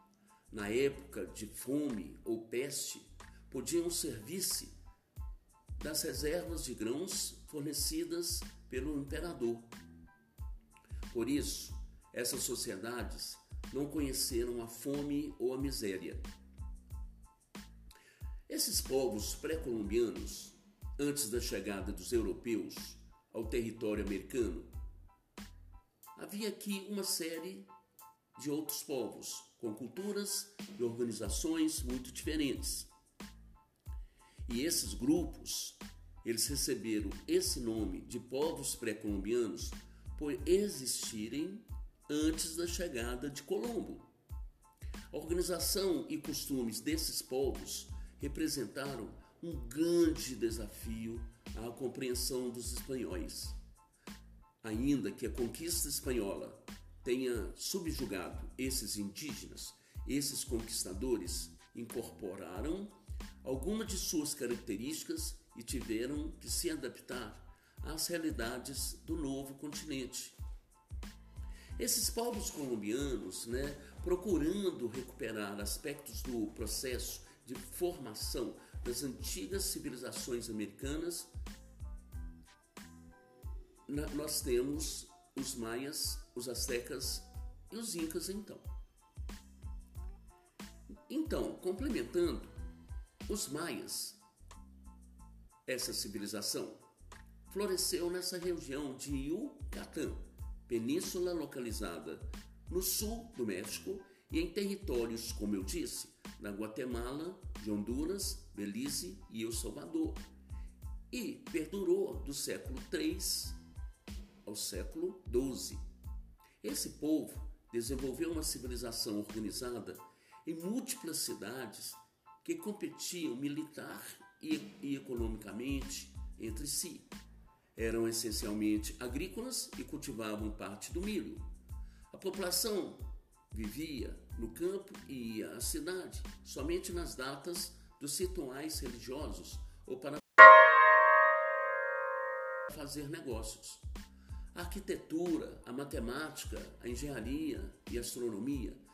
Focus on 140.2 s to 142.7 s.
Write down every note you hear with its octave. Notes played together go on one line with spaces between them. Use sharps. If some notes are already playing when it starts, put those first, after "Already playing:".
A#4 C5 C#5 D#5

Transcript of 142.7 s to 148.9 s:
fazer negócios. A arquitetura, a matemática, a engenharia e a astronomia